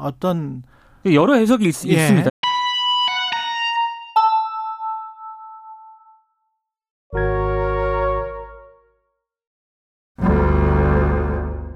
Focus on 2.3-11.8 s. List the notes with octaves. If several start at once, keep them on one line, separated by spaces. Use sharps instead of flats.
B5
F#5
A#5
A5 E6
G#1 F#4 A#4 C#5 G#6
G1 D2